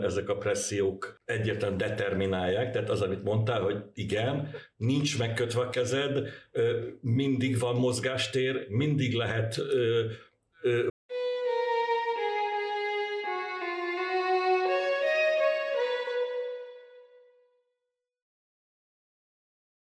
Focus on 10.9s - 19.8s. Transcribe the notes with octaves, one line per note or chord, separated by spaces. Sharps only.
B4
A#4
G#4
G#4
F#4
F4
F#4
C#5
D#5
C#5
B4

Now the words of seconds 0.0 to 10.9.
ezek a pressziók egyetlen determinálják, tehát az, amit mondtál, hogy igen, nincs megkötve a kezed, mindig van mozgástér, mindig lehet